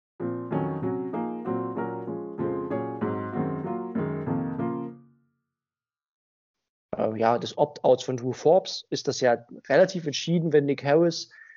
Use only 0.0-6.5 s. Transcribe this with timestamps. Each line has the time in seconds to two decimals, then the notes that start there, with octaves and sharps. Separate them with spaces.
0.20 A#2 F3 C4
0.51 F2 D#3 F#3 C#4
0.82 C3 F#3 C#4 F#4
1.13 F3 A#3 D#4 G#4
1.45 A#2 F#3 C4 F#4
1.75 A#2 F#3 C#4 F#4 A#4
2.07 F3 G#3 C#4
2.38 F2 C#3 F3 G#3 C4
2.70 A#2 F#3 C#4 G#4 C#5
3.01 G#2 F#3 C4
3.32 F#2 D#3 G#3 C4 F#4
3.64 F#3 A#3 F4
3.95 F#2 D#3 G#3
4.27 F2 C3 D#3 A#3
4.58 C#3 F3 A#3 F4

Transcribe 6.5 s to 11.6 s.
äh, ja, des Opt-outs von Drew Forbes ist das ja relativ entschieden, wenn Nick Harris,